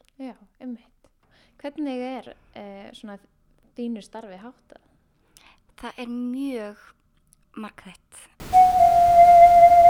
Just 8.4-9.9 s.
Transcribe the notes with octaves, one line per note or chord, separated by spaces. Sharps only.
F#5
F5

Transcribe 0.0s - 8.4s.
Já, umhitt. Hvernig er eh, svona þínu starfi hátta? Það er mjög markþætt